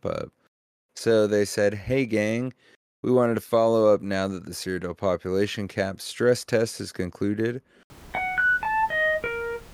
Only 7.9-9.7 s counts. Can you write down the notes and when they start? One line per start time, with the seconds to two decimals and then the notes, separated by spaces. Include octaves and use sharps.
8.15 F#5
8.38 F#6
8.63 A5
8.90 D#5
9.24 A#4